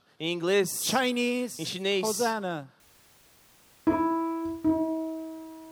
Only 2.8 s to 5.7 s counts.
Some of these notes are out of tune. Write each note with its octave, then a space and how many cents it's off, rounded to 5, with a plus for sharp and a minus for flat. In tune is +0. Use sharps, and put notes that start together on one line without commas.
E4 -5
E4 -45